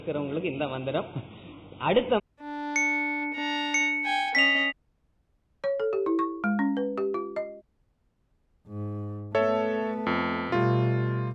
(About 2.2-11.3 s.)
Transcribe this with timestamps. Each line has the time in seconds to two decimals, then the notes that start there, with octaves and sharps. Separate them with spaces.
2.41 D4
2.76 C#7
3.34 D4 A#5
3.74 C#7
4.05 G5 G#5
4.35 C#4 D#5 B6 F7
5.64 C#5
5.80 A4
5.93 G4
6.06 E4
6.19 C#6
6.44 G#3
6.59 C#4
6.77 B4
6.98 G4
7.14 F4
7.36 D#5
8.67 G#2
9.35 A3 B3 A4 C#5 E5
10.06 F2
10.52 B2 G3 A3 F4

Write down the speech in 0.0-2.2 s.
இருக்கிறவங்களுக்கு இந்த மந்திரம். அடுத்த